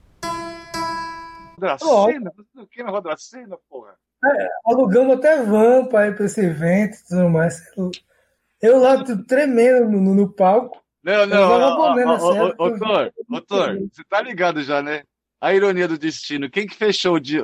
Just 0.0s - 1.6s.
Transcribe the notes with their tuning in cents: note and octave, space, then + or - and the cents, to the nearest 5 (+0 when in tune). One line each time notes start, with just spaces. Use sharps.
E4 +30
E4 +5